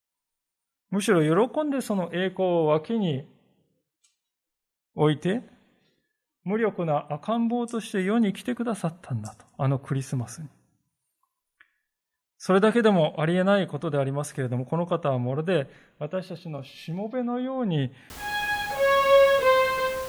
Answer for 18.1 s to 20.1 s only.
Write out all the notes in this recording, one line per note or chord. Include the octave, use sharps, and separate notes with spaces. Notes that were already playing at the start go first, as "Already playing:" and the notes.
G#5
C#5
C5